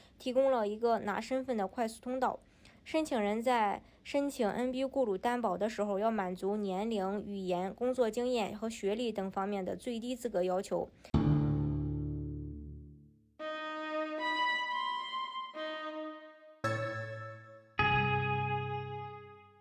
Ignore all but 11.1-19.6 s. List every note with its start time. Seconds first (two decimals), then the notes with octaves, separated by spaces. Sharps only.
11.14 D2 A2 D3
13.40 D#4
14.21 B5
14.73 C6
15.55 D#4
16.64 A2 C#5 E6 G#6 A6
17.79 G2 C3 G3 G#4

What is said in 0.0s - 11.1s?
提供了一个拿身份的快速通道。申请人在申请 NB 雇主担保的时候，要满足年龄、语言、工作经验和学历等方面的最低资格要求。